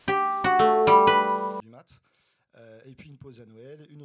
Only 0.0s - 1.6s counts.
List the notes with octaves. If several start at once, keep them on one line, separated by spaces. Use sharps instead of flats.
G4
F#4
A3
G3
B4